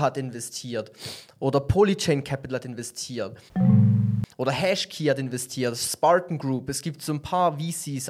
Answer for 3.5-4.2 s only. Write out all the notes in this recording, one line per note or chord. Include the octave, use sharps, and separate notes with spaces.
A2 C3 F#3 G#3